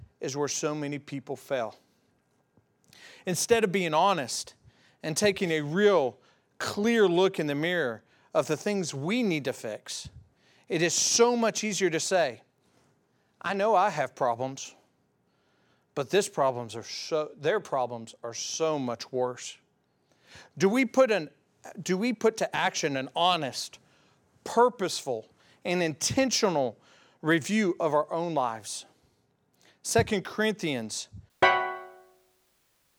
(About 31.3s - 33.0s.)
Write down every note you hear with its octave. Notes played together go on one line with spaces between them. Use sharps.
F#4 C#5 E5 F#5 G5 B5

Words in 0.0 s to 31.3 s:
is where so many people fail. Instead of being honest and taking a real clear look in the mirror of the things we need to fix, it is so much easier to say, I know I have problems, but this problems are so their problems are so much worse. Do we put an do we put to action an honest, purposeful, and intentional review of our own lives. 2 Corinthians